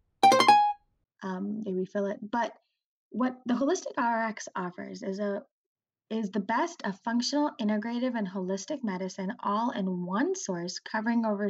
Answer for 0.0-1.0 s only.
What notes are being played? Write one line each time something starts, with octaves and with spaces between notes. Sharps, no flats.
G5
C5
C6
G#5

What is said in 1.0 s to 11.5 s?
um, they refill it. But what the holistic rx offers is a is the best of functional integrative and holistic medicine all in one source covering over